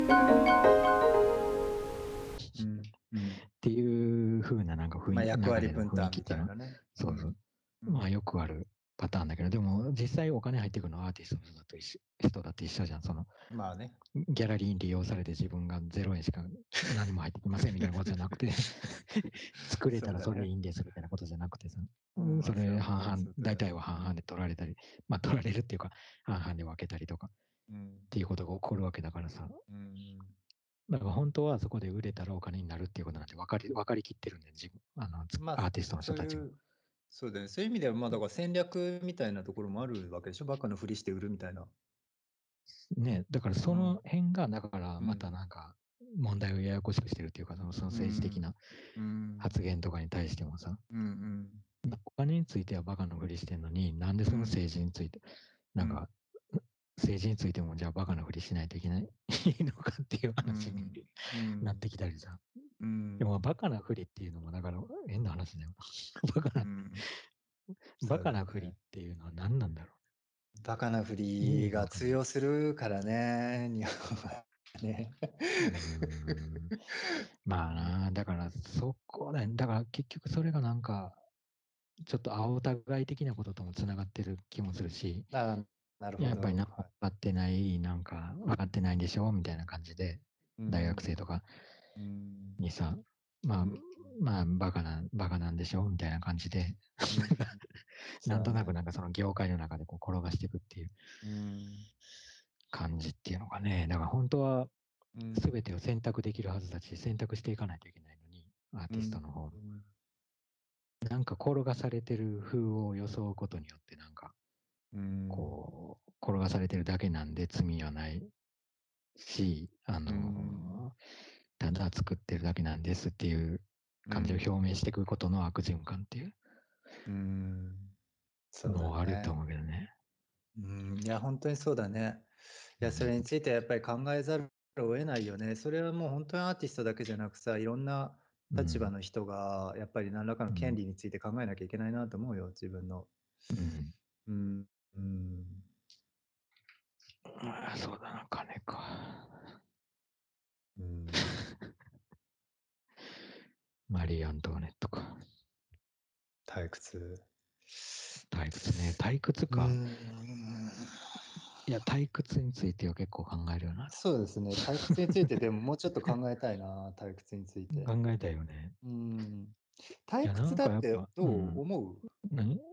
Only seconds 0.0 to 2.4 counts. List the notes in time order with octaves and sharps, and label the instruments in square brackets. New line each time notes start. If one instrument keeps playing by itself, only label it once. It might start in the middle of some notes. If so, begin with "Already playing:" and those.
Already playing: [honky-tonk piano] C4 D#4
[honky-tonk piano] C#4 [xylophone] F#5 C6 F#6
[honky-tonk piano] C4
[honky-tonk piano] A#3 C#4 [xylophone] D#5
[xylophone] F#5 C6 F#6
[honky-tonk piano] G#4 C5 [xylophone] D#5
[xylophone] F#5 C6 F#6
[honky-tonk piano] A#4 [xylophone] D#5
[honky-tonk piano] G#4